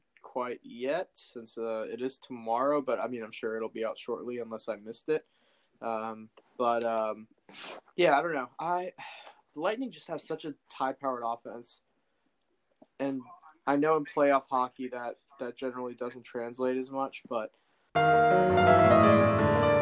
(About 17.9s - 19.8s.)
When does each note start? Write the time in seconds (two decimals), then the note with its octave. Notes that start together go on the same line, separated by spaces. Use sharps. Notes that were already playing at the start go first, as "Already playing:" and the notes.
17.95 D#3 F5
18.13 A#3
18.31 F#3
18.50 G2
18.57 F5
18.66 E3 E5
18.79 E5
18.84 A2
18.91 D#5
19.03 G#3 D5
19.20 A2
19.39 D3
19.55 A#3
19.63 D5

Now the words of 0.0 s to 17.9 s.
quite yet since uh, it is tomorrow, but I mean I'm sure it'll be out shortly unless I missed it. Um, but um, yeah, I don't know. I the Lightning just have such a high powered offense, and I know in playoff hockey that that generally doesn't translate as much, but